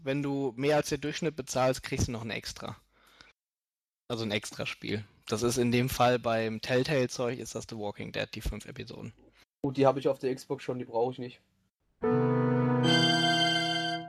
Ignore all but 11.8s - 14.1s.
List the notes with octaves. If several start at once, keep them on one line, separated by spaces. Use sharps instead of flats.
C3 D#3 B3 A4
E3 F5 G6